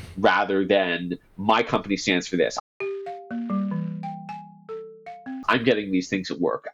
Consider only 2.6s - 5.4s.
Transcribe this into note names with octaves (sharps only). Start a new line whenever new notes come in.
G4
F5
A#3
G3
E3
G5
G#5
A4
F5
C4